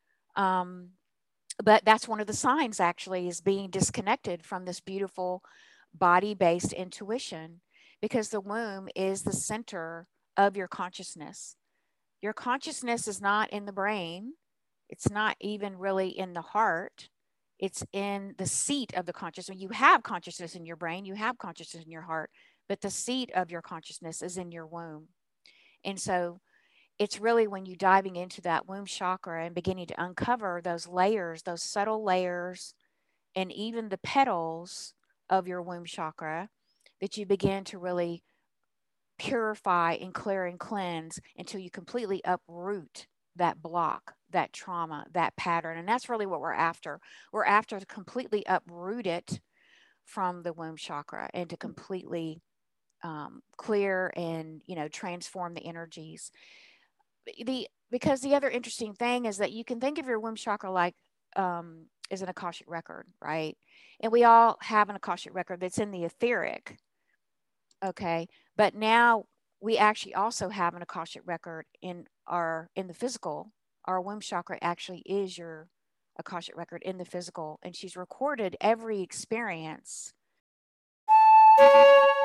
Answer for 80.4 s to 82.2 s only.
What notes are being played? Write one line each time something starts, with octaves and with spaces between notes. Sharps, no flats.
A5
C#5